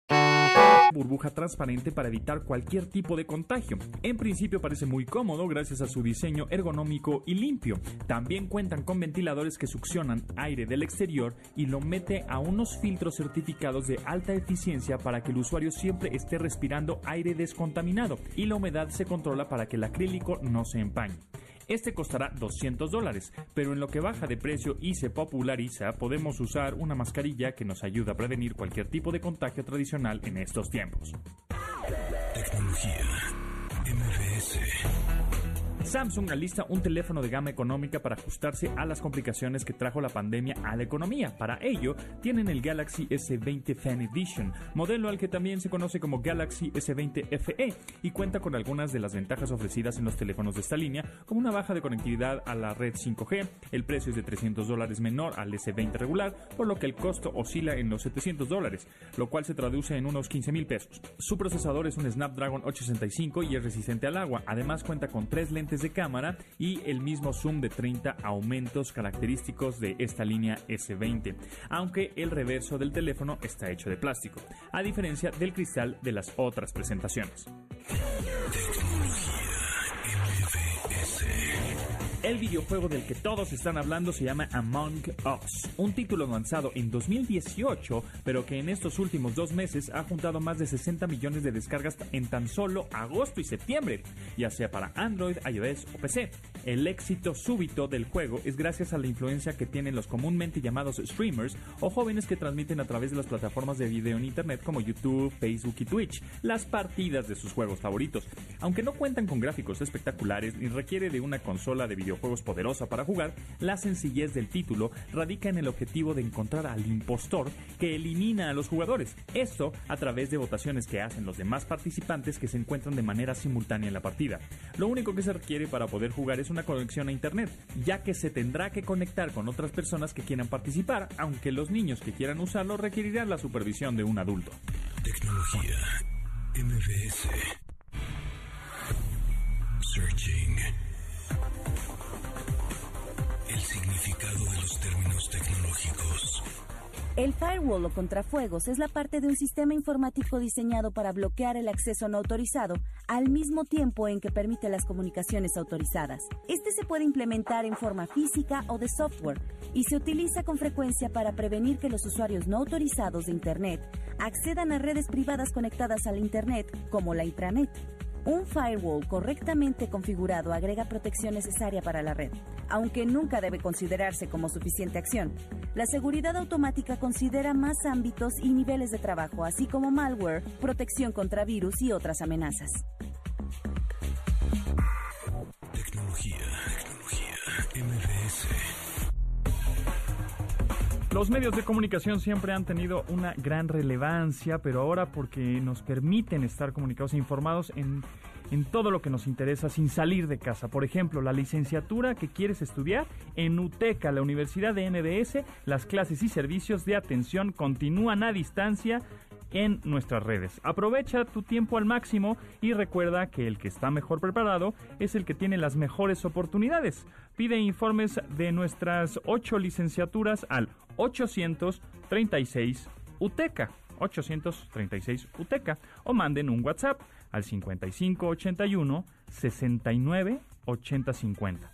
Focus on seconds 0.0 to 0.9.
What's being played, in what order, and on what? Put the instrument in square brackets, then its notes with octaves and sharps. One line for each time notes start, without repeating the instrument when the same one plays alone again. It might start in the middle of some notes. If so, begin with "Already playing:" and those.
[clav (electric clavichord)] D3 [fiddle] F#4
[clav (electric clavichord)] G3 A3 C#5 [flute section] B4 D6 [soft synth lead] G#5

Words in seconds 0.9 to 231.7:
burbuja transparente para evitar cualquier tipo de contagio. En principio parece muy cómodo gracias a su diseño ergonómico y limpio. También cuentan con ventiladores que succionan aire del exterior y lo mete a unos filtros certificados de alta eficiencia para que el usuario siempre esté respirando aire descontaminado y la humedad se controla para que el acrílico no se empañe. Este costará 200 dólares, pero en lo que baja de precio y se populariza, podemos usar una mascarilla que nos ayuda a prevenir cualquier tipo de contagio tradicional en estos tiempos. Tecnología. Samsung alista un teléfono de gama económica para ajustarse a las complicaciones que trajo la pandemia a la economía. Para ello, tienen el Galaxy S20 Fan Edition, modelo al que también se conoce como Galaxy S20 FE, y cuenta con algunas de las ventajas ofrecidas en los teléfonos de esta línea, como una baja de conectividad a la red 5G, el precio es de 300 dólares menor al S20 regular, por lo que el costo oscila en los 700 dólares, lo cual se traduce en unos 15 mil pesos. Su procesador es un Snapdragon 865 y es resistente al agua, además cuenta con tres lentes de cámara y el mismo zoom de 30 aumentos característicos de esta línea S20, aunque el reverso del teléfono está hecho de plástico, a diferencia del cristal de las otras presentaciones. El videojuego del que todos están hablando se llama Among Us, un título lanzado en 2018, pero que en estos últimos dos meses ha juntado más de 60 millones de descargas en tan solo agosto y septiembre, ya sea para Android, iOS o PC. El éxito súbito del juego es gracias a la influencia que tienen los comúnmente llamados streamers o jóvenes que transmiten a través de las plataformas de video en Internet como YouTube, Facebook y Twitch las partidas de sus juegos favoritos. Aunque no cuentan con gráficos espectaculares ni requiere de una consola de video videojuegos poderosa para jugar, la sencillez del título radica en el objetivo de encontrar al impostor que elimina a los jugadores. Esto a través de votaciones que hacen los demás participantes que se encuentran de manera simultánea en la partida. Lo único que se requiere para poder jugar es una conexión a internet, ya que se tendrá que conectar con otras personas que quieran participar, aunque los niños que quieran usarlo requerirán la supervisión de un adulto. Tecnología. Searching. El significado de los términos tecnológicos. El firewall o contrafuegos es la parte de un sistema informático diseñado para bloquear el acceso no autorizado al mismo tiempo en que permite las comunicaciones autorizadas. Este se puede implementar en forma física o de software y se utiliza con frecuencia para prevenir que los usuarios no autorizados de Internet accedan a redes privadas conectadas al Internet como la intranet. Un firewall correctamente configurado agrega protección necesaria para la red, aunque nunca debe considerarse como suficiente acción. La seguridad automática considera más ámbitos y niveles de trabajo, así como malware, protección contra virus y otras amenazas. Tecnología. Tecnología. MBS. Los medios de comunicación siempre han tenido una gran relevancia, pero ahora porque nos permiten estar comunicados e informados en, en, todo lo que nos interesa sin salir de casa. Por ejemplo, la licenciatura que quieres estudiar en UTECA, la Universidad de MBS, las clases y servicios de atención continúan a distancia en nuestras redes. Aprovecha tu tiempo al máximo y recuerda que el que está mejor preparado es el que tiene las mejores oportunidades. Pide informes de nuestras ocho licenciaturas al 836 UTECA. 836 UTECA o manden un WhatsApp al 5581 69 8050.